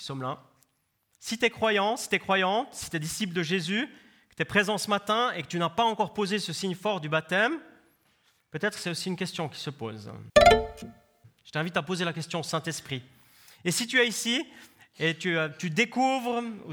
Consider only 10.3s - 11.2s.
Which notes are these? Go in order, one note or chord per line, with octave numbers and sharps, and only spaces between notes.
A4 D5 E5 F5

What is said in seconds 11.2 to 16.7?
Je t'invite à poser la question au Saint-Esprit. Et si tu es ici et euh, tu, découvres ou